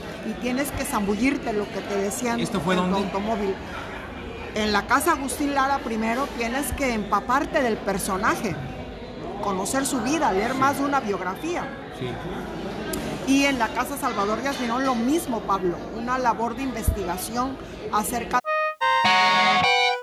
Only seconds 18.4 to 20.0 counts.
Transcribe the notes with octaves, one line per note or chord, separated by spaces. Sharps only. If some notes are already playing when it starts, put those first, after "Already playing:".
D#5
C5 A#5
E2 G#3 C#5 F#5
B4 F#5 G5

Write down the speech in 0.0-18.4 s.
y tienes que zambullirte lo que te decían ¿Esto fue en tu dónde? automóvil. En la casa Agustín Lara primero tienes que empaparte del personaje, conocer su vida, leer más de una biografía. Sí. Y en la Casa Salvador de Asmirón lo mismo, Pablo, una labor de investigación acerca